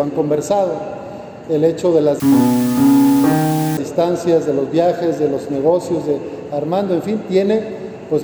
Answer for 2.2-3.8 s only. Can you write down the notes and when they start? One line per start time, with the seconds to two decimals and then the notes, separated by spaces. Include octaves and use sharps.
2.22 C#3
2.32 B2
2.77 C#3
3.24 D#3